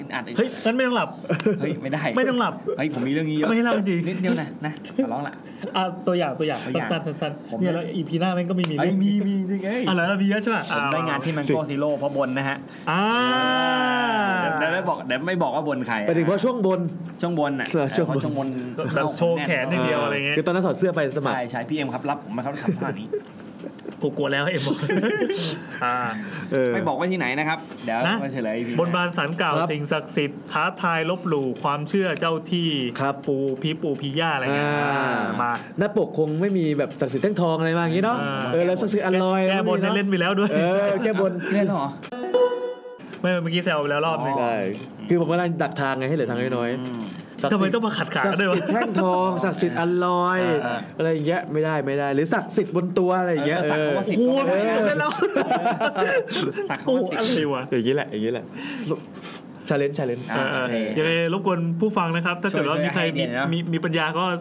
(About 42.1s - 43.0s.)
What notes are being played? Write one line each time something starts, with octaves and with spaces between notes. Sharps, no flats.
B3
F#4
B4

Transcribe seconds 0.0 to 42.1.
อ่านอีกเฮ้ยงั้นไม่ต้องหลับเฮ้ยไม่ได้ไม่ต้องหลับเฮ้ยผมมีเรื่องนี้เยอะไม่ให้เล่าจริงนิดเดียวนะนะขอร้องละ อะตัวอย่างตัวอย่างตัวอย่างสั้นๆสั้นผมๆเนี่ยแล้ว EP หน้ามันก็ไม่มีไอ้เรื่องมีมีจริงไงอะแล้วมีเยอะใช่ป่ะผมได้งานที่แมงโกซิโร่เพราะบนนะฮะ อ่าเดี๋ยวไม่บอกเดี๋ยวไม่บอกว่าบนใครไปถึงเพราะช่วงบนช่วงบนอะเออช่วงบนเพราะช่วงบนแบบโชว์แขนอย่างเดียวอะไรเงี้ยคือตอนนั้นถอดเสื้อไปสมัครใช่ใช่พี่เอ็มครับรับผมมาครับทำท่านี้กูกลัวแล้วเอ็มบอกอ่าเออไม่บอกว่าที่ไหนนะครับ เดี๋ยวนะมาเฉลยอีกทีบนบานสารกล่าวครับสิ่งศักดิ์สิทธิ์ท้าทายลบหลู่ความเชื่อเจ้าที่ครับปูพีปูพีย่าอะไรเงี้ยอ่าอ่ามาหน้าปกคงไม่มีแบบศักดิ์สิทธิ์แท่งทองอะไรมาอย่างนี้เนาะอ่าเออแล้วศักดิ์สิทธิ์อันลอยแก้บนเนี่ยเล่นไปแล้วด้วยเออแก้บนเล่นเหรอ